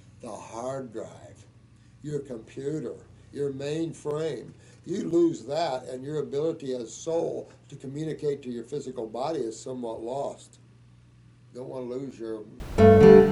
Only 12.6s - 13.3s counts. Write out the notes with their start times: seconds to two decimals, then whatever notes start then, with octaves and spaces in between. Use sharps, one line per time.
12.78 G2 A3
13.00 D3 G3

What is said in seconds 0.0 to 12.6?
The hard drive, your computer, your mainframe. You lose that, and your ability as soul to communicate to your physical body is somewhat lost. You Don't want to lose your